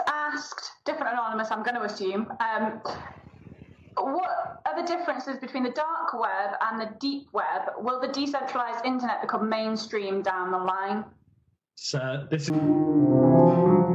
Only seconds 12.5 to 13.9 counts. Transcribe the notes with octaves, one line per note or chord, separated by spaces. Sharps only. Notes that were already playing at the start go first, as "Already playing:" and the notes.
Already playing: D#3 D4
D#3 F4
D3 A#4
C3
C3 F4
E3
F3 F#4
F3
F#4
F#3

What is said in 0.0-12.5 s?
asked, different anonymous, I'm going to assume. Um, what are the differences between the dark web and the deep web? Will the decentralized internet become mainstream down the line? So this